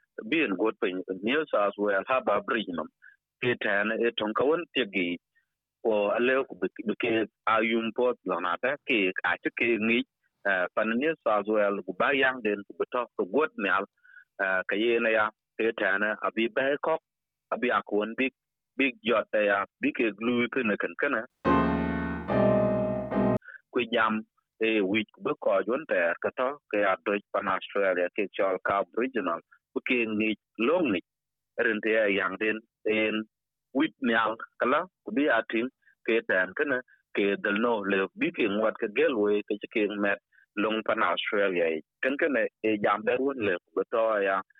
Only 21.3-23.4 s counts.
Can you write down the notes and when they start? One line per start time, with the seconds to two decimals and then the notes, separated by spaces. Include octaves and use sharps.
21.45 D#2 C#3 F3 A3 C5
22.28 C2 B2 G#3 C4 D#4 D5
23.11 C2 B2 G#3 C4 D#4